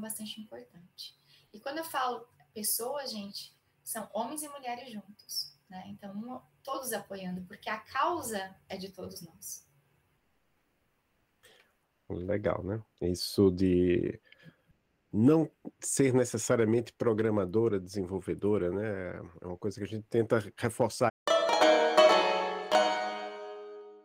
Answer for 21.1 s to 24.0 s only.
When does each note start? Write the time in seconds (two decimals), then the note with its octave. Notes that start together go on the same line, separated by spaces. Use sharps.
21.27 D5 E5
21.49 A#4 G#5
21.61 A#3 D#4 F#5
21.97 E4 F#4 D#5
22.09 F#3 G#4 A4
22.72 G#3 D#4 F#5